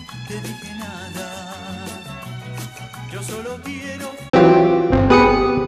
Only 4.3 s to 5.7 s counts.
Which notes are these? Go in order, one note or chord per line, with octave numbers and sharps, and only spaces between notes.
E3 F#3 C4 F4 G4
G1 C4
B3 G4 G#4 B4 D#6 C#7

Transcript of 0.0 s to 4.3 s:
te dije nada. Yo solo quiero